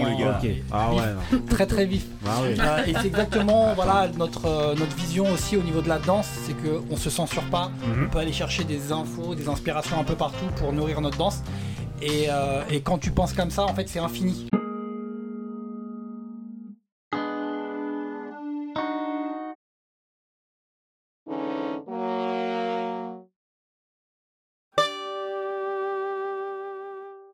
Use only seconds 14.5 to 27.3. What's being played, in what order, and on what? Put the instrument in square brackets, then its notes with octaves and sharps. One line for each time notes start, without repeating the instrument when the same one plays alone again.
[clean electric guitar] G#3 A#3 G#4 A#4
[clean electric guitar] G#3 B3 G#4 [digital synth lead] D4
[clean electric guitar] D#4 F#4
[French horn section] F2 G#2 D3 E3 C#4 D#4
F#3 A#3
[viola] G4 [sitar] D5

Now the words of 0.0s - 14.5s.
Il est bon, le gars. Ah ouais. Très très vif. Ah. Euh, et c'est exactement voilà notre euh, notre vision aussi au niveau de la danse, c'est que on se censure pas, Mhm. on peut aller chercher des infos, des inspirations un peu partout pour nourrir notre danse. Et, euh, et quand tu penses comme ça, en fait, c'est infini.